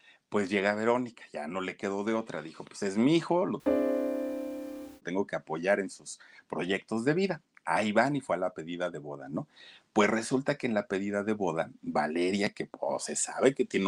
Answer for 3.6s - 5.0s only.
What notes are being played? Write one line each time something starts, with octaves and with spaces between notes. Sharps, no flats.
C4 D4 E4 G#4 D5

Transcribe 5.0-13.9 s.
tengo que apoyar en sus proyectos de vida. Ahí van y fue a la pedida de boda, ¿no? Pues resulta que en la pedida de boda, Valeria, que pues, se sabe que tiene